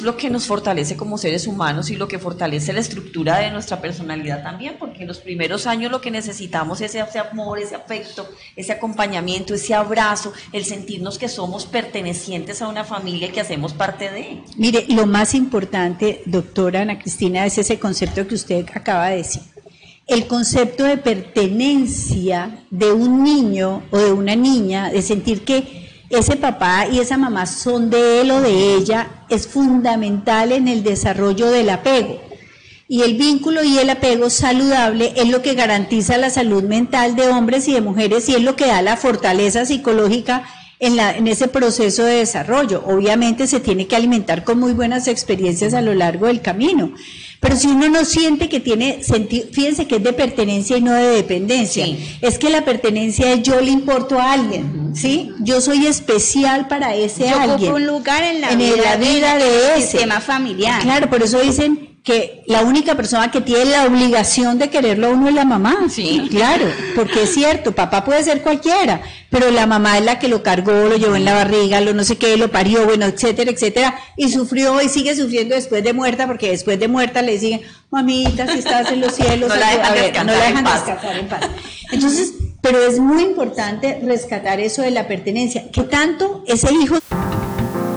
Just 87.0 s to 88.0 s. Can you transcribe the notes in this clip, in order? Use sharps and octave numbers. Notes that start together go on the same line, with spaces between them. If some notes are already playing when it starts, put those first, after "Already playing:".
F2 C3 F3 G3
G2
G#2
G#2
A#2
A#2 F3 G#3 C4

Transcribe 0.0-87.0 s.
lo que nos fortalece como seres humanos y lo que fortalece la estructura de nuestra personalidad también, porque en los primeros años lo que necesitamos es ese amor, ese afecto, ese acompañamiento, ese abrazo, el sentirnos que somos pertenecientes a una familia y que hacemos parte de. Mire, lo más importante, doctora Ana Cristina, es ese concepto que usted acaba de decir. El concepto de pertenencia de un niño o de una niña, de sentir que ese papá y esa mamá son de él o de ella, es fundamental en el desarrollo del apego. Y el vínculo y el apego saludable es lo que garantiza la salud mental de hombres y de mujeres y es lo que da la fortaleza psicológica en, la, en ese proceso de desarrollo. Obviamente se tiene que alimentar con muy buenas experiencias a lo largo del camino. Pero si uno no siente que tiene sentido, fíjense que es de pertenencia y no de dependencia. Sí. Es que la pertenencia es yo le importo a alguien, ¿sí? Yo soy especial para ese Yo alguien. ocupo un lugar en la En vida, la vida del de ese. sistema familiar. Claro, por eso dicen que la única persona que tiene la obligación de quererlo a uno es la mamá. Sí. Claro, porque es cierto, papá puede ser cualquiera, pero la mamá es la que lo cargó, lo llevó en la barriga, lo no sé qué, lo parió, bueno, etcétera, etcétera, y sufrió y sigue sufriendo después de muerta, porque después de muerta le siguen, mamita, si estás en los cielos, No la dejan a ver, descansar no la en dejan paz. descansar en paz. Entonces, pero es muy importante rescatar eso de la pertenencia, que tanto ese hijo